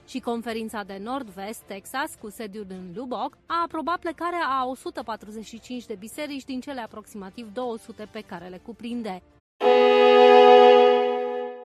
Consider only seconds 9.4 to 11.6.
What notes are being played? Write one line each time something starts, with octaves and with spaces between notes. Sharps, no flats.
B3 G#4